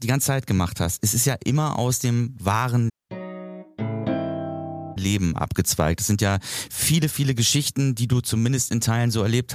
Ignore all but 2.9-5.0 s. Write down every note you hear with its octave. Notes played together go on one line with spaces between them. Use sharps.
F#3 D#4
A2 C#3
G2 D#3 C4 E4 G5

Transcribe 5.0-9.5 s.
Leben abgezweigt. Es sind ja viele, viele Geschichten, die du zumindest in Teilen so erlebt